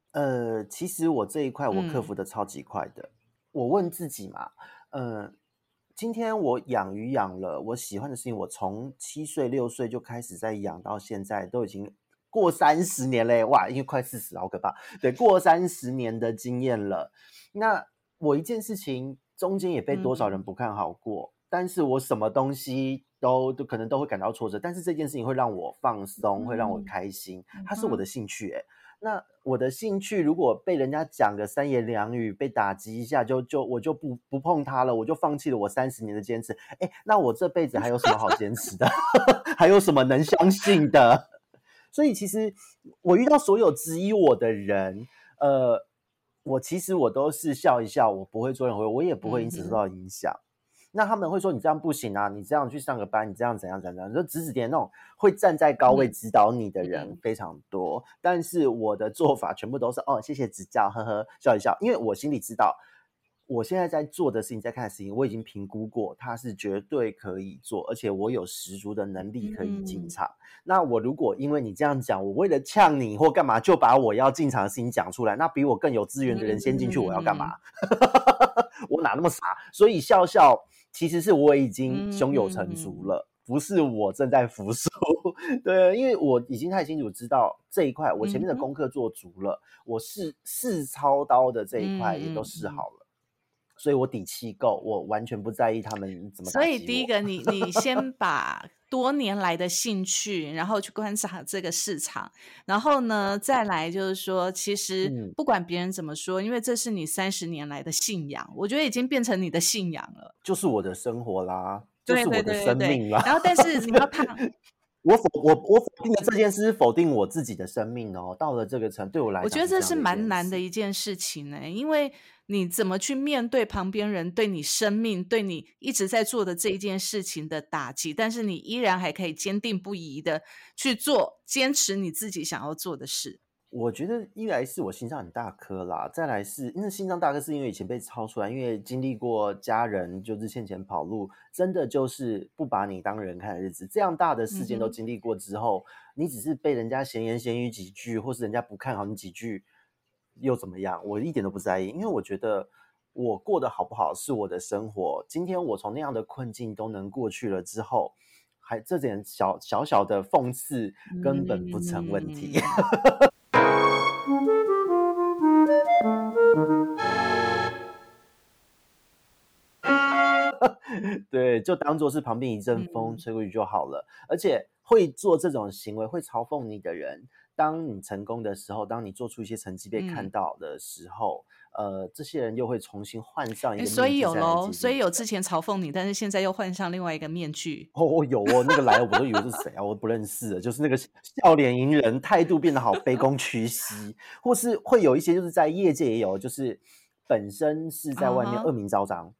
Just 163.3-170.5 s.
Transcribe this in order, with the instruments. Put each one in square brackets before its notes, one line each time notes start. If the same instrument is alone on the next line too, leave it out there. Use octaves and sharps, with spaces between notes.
[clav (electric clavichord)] C#3 G#3 C4 [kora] E4 A#4 B4 [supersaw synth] C#6
[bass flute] C#4
A4
G4
F4
F4
D#4
D5
F5
A3
A#4
D#3
D#4
[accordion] F#2 A#2 A4 G#5
[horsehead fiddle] C#4 [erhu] F6
[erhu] F5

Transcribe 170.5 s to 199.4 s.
对，就当做是旁边一阵风吹过去就好了。而且会做这种行为、会嘲讽你的人。当你成功的时候，当你做出一些成绩被看到的时候，呃，这些人又会重新换上一个。所以有喽，所以有之前嘲讽你，但是现在又换上另外一个面具。哦，有哦，那个来我都以为是谁啊，我不认识，就是那个笑脸迎人，态度变得好卑躬屈膝，或是会有一些就是在业界也有，就是本身是在外面恶名昭彰，